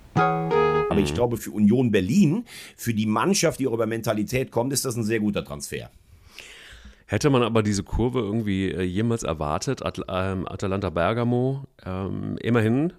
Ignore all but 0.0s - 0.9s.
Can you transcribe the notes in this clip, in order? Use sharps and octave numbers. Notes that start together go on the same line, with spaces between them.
E3 G#4 C#5 F#5 D#6 F6
D#2 G#4 A#4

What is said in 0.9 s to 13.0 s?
Aber ich mhm. glaube, für Union Berlin, für die Mannschaft, die auch über Mentalität kommt, ist das ein sehr guter Transfer. Hätte man aber diese Kurve irgendwie äh, jemals erwartet, At ähm, Atalanta Bergamo, ähm, immerhin